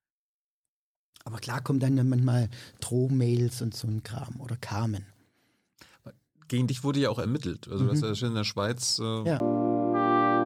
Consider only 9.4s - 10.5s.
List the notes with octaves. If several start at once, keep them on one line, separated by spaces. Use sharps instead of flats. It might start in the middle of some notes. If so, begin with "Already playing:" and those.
Already playing: A#2 G3 D4 F4
G4